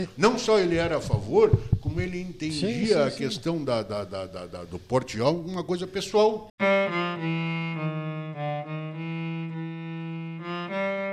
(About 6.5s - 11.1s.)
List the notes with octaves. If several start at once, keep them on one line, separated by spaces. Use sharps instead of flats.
G3
F3
E3
D#3
D3
D#3
E3
E3
F3
G3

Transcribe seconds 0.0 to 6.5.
não só ele era a favor, como ele entendia Sim, sim, a sim. questão da, da, da, da- do porte como uma coisa pessoal.